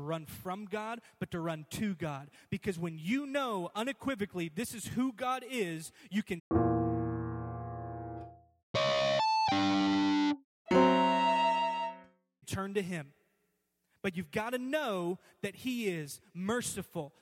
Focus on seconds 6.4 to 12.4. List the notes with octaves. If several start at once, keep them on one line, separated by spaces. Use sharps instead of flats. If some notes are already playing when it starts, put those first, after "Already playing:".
E2 A#2
C#5 D#5
A5
D4 G5
F#3 C4 E5 A#5